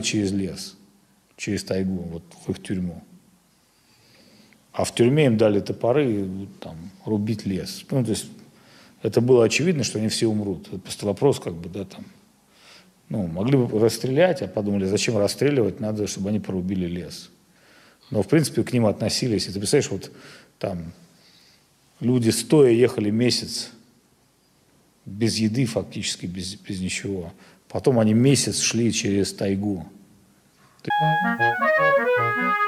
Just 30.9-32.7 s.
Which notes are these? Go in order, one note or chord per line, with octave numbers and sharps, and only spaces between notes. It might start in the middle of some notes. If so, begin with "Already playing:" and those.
Already playing: G#5
D#3
F#3 A#3
A#2 G#5
F#5
A#3 C#5
D#5
D#3 C#5
C#5
A#3
B4
A#2 G#4
F#3 B3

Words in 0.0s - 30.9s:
через лес, через тайгу, вот в их тюрьму. А в тюрьме им дали топоры и там, рубить лес. Ну, то есть это было очевидно, что они все умрут. Это просто вопрос, как бы, да, там. Ну, могли бы расстрелять, а подумали, зачем расстреливать, надо, чтобы они порубили лес. Но, в принципе, к ним относились. И ты представляешь, вот там люди стоя ехали месяц без еды фактически, без, без ничего. Потом они месяц шли через тайгу. То